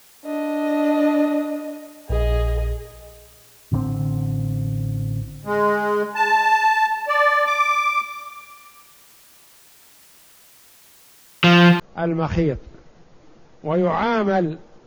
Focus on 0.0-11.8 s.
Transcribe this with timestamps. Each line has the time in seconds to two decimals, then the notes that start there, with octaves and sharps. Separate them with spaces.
0.25 D4 D#5
2.09 A#1 G#4 D#5
3.72 A1 D3 G3 C4
5.45 G#3
6.15 A5
7.08 D5
7.46 D6
11.44 F3